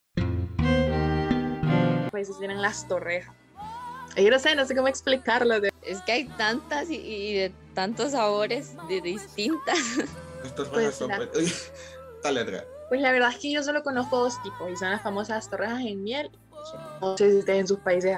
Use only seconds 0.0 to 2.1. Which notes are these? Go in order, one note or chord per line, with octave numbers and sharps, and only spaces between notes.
F2 A2 F3
D#2 B3 C5
D#3 G4
B3
B2 D#3 F3 D4